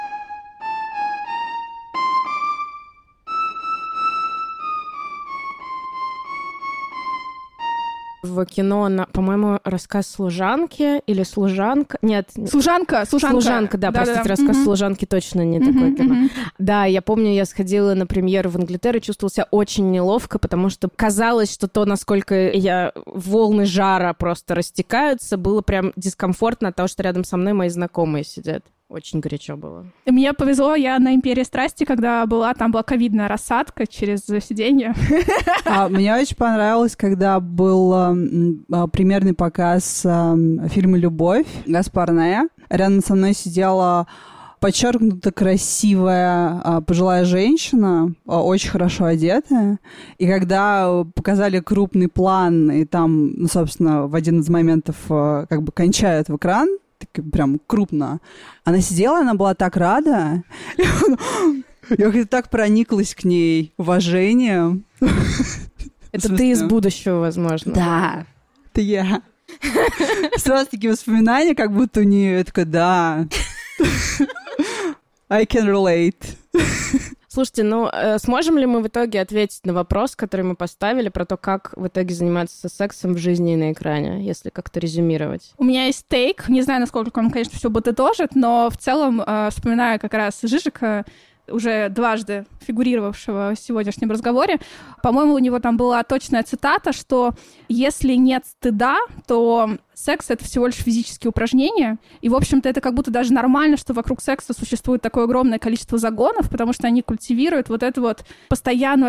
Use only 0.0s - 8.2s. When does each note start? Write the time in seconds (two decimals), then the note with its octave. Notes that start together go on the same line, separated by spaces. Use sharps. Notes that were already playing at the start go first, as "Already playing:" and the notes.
Already playing: G#5
0.62 A5
0.94 G#5
1.27 A#5
1.95 C6
2.27 D6
3.28 E6
3.61 E6
3.94 E6
4.60 D#6
4.94 D6
5.28 C#6
5.61 C6
5.94 C6
6.27 C#6
6.61 C#6
6.93 C6
7.60 A#5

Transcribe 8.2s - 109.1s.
в кино на, по-моему, рассказ служанки или служанка. Нет. Служанка, служанка. Служанка, да, да простите, да, рассказ угу. служанки точно не угу, такое кино. Угу. Да, я помню, я сходила на премьеру в Англитеру и чувствовала себя очень неловко, потому что казалось, что то, насколько я волны жара просто растекаются, было прям прям дискомфортно от того, что рядом со мной мои знакомые сидят. Очень горячо было. Мне повезло, я на «Империи страсти», когда была, там была ковидная рассадка через сиденье. А, мне очень понравилось, когда был э, примерный показ э, фильма «Любовь» Гаспарная. Рядом со мной сидела подчеркнуто красивая а, пожилая женщина, а, очень хорошо одетая. И когда показали крупный план, и там, ну, собственно, в один из моментов а, как бы кончают в экран, прям крупно, она сидела, она была так рада. Я как-то так прониклась к ней уважением. Это ты из будущего, возможно. Да, это я. Сразу такие воспоминания, как будто у нее такая, да. I can relate. Слушайте, ну э, сможем ли мы в итоге ответить на вопрос, который мы поставили, про то, как в итоге заниматься сексом в жизни и на экране, если как-то резюмировать? У меня есть тейк, не знаю, насколько он, конечно, все подытожит, но в целом, э, вспоминая как раз Жижика, уже дважды фигурировавшего в сегодняшнем разговоре, по-моему, у него там была точная цитата, что если нет стыда, то секс— это всего лишь физические упражнения, и, в общем-то, это как будто даже нормально, что вокруг секса существует такое огромное количество загонов, потому что они культивируют вот эту вот постоянную